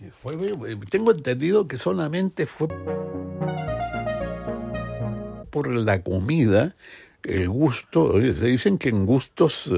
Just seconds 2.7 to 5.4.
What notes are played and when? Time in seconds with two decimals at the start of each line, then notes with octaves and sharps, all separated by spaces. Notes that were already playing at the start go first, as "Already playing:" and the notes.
Already playing: F#2 D#3 F#3 C#5
2.87 D#3 F#3
3.14 F#2
3.41 D#3 F#3
3.47 F#5
3.57 F5
3.67 A#1 D#5
3.80 F5
3.93 A#2 G#3 F5
4.06 D#5
4.20 A#1 C#5
4.47 A#2 G#3
4.73 A#1 D#5
5.00 A#2 G#3